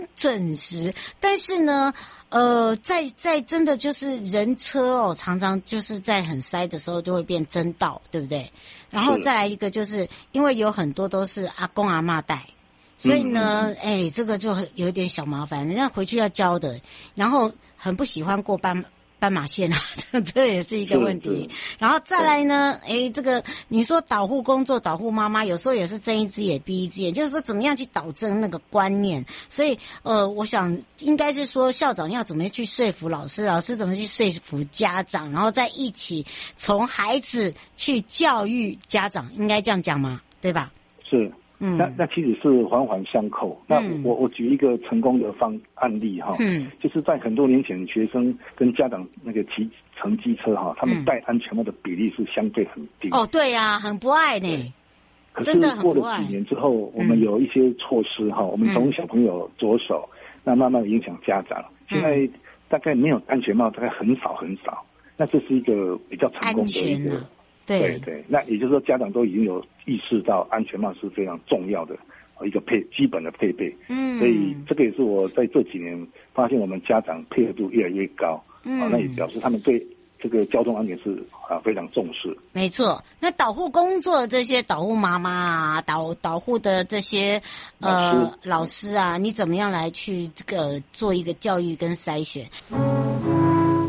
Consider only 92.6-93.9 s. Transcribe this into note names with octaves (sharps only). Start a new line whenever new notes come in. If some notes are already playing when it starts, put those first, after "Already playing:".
C3 A3 C#4
G#2 C#3 E3 E4